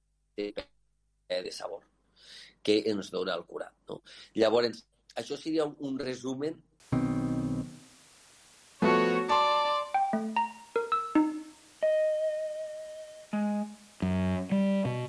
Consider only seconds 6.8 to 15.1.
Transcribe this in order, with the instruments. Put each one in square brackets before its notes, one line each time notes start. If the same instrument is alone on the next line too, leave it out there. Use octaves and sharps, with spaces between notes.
[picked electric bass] B1 B2 D#3 C4
[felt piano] F3 A3 B3 [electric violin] F#4 C#5
[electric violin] D5 [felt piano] A5 C6
[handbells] G5
A3
A#5
A#4
E6
D#4
[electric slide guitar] D#5
G#3
[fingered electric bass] F#2
G3
B2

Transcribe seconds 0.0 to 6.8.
temps de sabor que ens dona el curat. No? Llavors, això seria un resumen